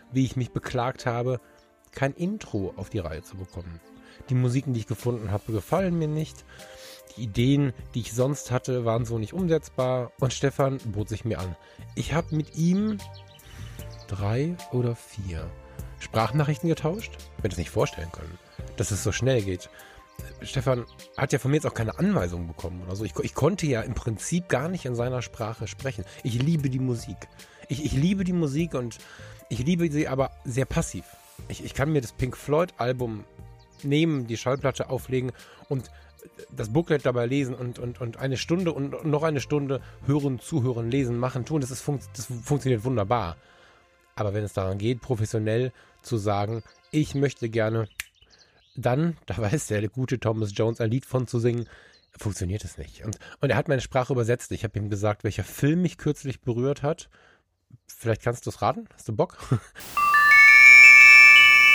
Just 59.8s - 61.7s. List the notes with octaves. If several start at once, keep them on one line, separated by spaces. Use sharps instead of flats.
D6
A6
C#7
D7
D7
E7
D7
F#7
E7